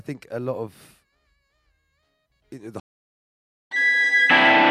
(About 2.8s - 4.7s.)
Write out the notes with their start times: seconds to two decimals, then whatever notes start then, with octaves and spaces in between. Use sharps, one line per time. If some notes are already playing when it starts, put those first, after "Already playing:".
3.72 G#6 B6
4.31 C4 D4 E4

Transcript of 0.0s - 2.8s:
think a lot of the